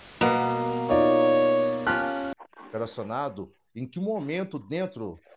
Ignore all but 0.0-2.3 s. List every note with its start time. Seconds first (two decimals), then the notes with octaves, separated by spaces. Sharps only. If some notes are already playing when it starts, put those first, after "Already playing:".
0.21 B2 G3 A#3 B3
0.89 D#4 F4 C#5 D5
1.87 C#4 F4 G4 A5 F6 F#6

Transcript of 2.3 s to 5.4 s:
relacionado, em que momento dentro